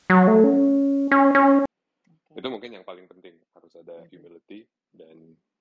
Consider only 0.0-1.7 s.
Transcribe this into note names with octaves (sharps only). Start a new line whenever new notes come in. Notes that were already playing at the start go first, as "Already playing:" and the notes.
F#3
A3
C#4
C#4
C#4